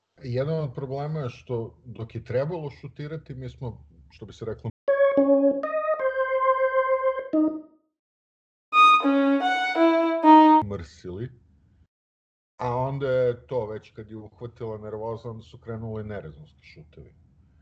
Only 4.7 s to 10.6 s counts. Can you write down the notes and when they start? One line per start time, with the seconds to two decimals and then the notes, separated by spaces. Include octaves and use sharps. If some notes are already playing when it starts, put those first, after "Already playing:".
4.88 C#5
5.17 C#4
5.63 D#5
5.99 C5
7.33 D#4
8.74 D#6
9.03 C#4
9.42 F#5
9.78 E4
10.24 D#4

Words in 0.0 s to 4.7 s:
Jedan od problema je što dok je trebalo šutirati, mi smo, što bi se reklo,